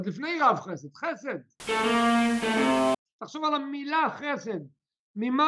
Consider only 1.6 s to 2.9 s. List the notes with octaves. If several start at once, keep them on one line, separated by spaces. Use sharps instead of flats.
A3
A#3
A3
C3